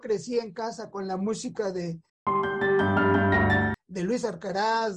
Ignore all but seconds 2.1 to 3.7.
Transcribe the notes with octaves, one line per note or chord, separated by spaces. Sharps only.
G3 C6
G3 G6
G3 A6
G2 G6
G2 F6
G2 G6
D2 A#6
A6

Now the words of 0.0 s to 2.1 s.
crecí en casa con la música de,